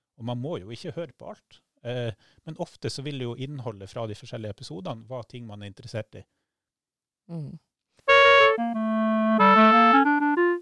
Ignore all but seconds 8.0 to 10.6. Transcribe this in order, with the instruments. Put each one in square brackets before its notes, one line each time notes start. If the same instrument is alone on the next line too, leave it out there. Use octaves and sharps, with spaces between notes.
[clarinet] A#4 [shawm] C#5
[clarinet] A#4
A4
A#3
A3
[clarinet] G3 [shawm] A4
[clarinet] A3
A#3
C#4
D4
D4
F4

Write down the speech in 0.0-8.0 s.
Og man må jo ikke høre på alt. Eh, men ofte så vil jo innholdet fra de forskjellige episodene være ting man er interessert i. Mm.